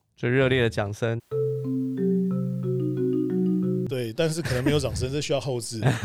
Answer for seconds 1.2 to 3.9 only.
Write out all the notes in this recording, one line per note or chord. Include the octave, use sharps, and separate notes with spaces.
C3 A4
C4
F#3 G4
C3
C3 F#4
D#4
C4 F#4
D#4
F#3 F#4
D#4
C3 F#4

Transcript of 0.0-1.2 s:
最热烈的掌声。